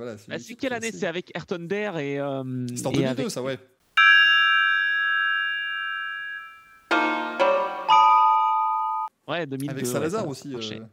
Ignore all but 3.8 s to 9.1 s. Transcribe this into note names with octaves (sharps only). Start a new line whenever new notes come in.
E6 G6 G#6 D7 F7
F3 A#3 D#4
F#3 G3
A5 B5 D#6 D7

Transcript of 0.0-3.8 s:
voilà. Bah, C'est quelle année C'est avec Ayrton Dare et. euh, C'était en et 2002, avec- ça ouais.